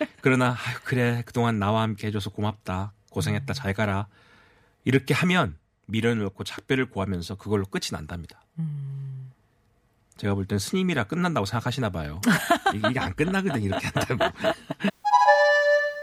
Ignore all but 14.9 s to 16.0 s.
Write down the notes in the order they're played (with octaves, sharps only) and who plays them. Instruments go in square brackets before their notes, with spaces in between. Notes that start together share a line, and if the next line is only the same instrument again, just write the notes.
[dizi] G#5
B5
G#5
D5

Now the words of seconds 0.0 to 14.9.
그러나 아유, 그래 그동안 나와 함께 해줘서 고맙다 고생했다 잘 가라 이렇게 하면 미련을 놓고 작별을 구하면서 그걸로 끝이 난답니다. 제가 볼 땐 스님이라 끝난다고 생각하시나 봐요. 이게, 안 끝나거든 이렇게 한다고.